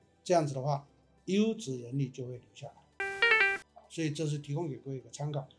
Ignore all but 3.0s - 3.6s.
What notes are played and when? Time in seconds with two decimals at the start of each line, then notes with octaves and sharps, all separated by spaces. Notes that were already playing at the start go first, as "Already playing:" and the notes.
Already playing: G4
3.22 A#4
3.31 A4
3.40 G4